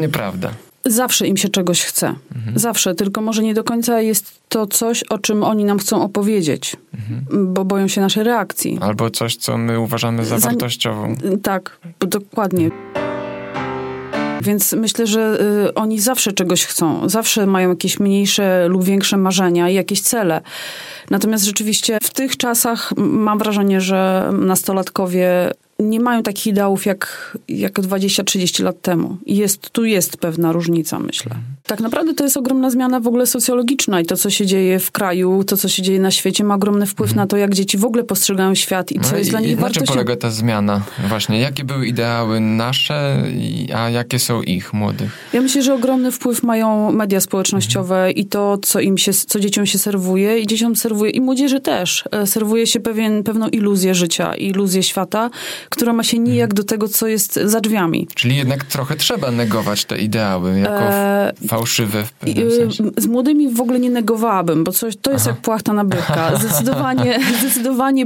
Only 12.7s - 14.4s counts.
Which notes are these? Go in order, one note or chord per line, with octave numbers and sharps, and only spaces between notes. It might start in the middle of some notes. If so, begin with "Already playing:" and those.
Already playing: A2 G3 C4
C2 B2 G3 D4
E2 C3 G3 C4
D3 A3 D4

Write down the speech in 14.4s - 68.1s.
Więc myślę, że y, oni zawsze czegoś chcą. Zawsze mają jakieś mniejsze lub większe marzenia i jakieś cele. Natomiast rzeczywiście w tych czasach mam wrażenie, że nastolatkowie nie mają takich ideałów jak, jak 20-30 lat temu. Jest, tu jest pewna różnica, myślę. Tak naprawdę to jest ogromna zmiana w ogóle socjologiczna i to, co się dzieje w kraju, to, co się dzieje na świecie, ma ogromny wpływ na to, jak dzieci w ogóle postrzegają świat i co No jest i, dla i nich na czym wartością. polega ta zmiana? Właśnie, jakie były ideały nasze, a jakie są ich, młodych? Ja myślę, że ogromny wpływ mają media społecznościowe i to, co im się, co dzieciom się serwuje i dzieciom serwuje, i młodzieży też. E, Serwuje się pewien, pewną iluzję życia, iluzję świata, która ma się nijak do tego, co jest za drzwiami. Czyli jednak trochę trzeba negować te ideały jako E, fałszywe w I, pewnym y, sensie. Z młodymi w ogóle nie negowałabym, bo coś, to jest Aha. jak płachta na byka. Zdecydowanie, zdecydowanie